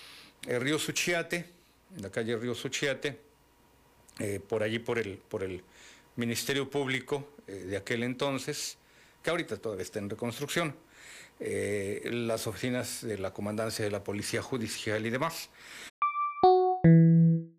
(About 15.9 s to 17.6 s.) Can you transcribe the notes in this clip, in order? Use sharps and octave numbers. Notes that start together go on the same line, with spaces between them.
D6
F#4
E3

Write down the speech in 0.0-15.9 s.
el río Suchiate, la calle Río Suchiate, eh, por allí por el, por el Ministerio Público eh, de aquel entonces, que ahorita todavía está en reconstrucción, eh, las oficinas de la Comandancia de la Policía Judicial y demás.